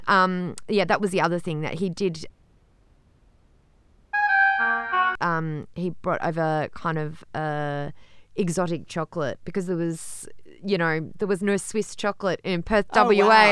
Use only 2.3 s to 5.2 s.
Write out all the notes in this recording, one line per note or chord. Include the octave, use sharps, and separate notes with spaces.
G#5
G5
A#3
F#4